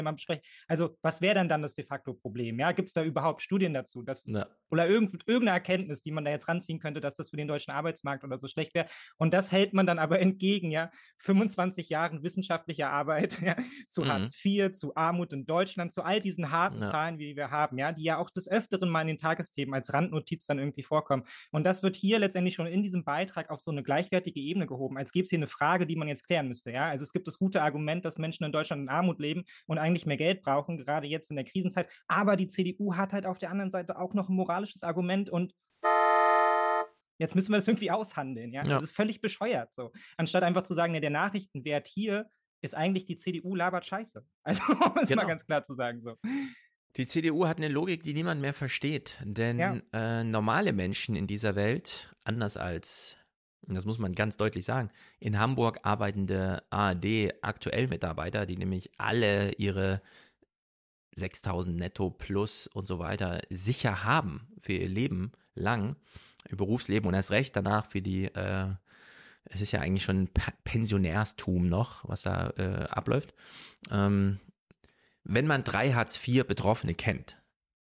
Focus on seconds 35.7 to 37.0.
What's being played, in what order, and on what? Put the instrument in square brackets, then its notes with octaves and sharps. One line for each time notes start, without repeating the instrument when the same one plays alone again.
[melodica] F4 A4 D#5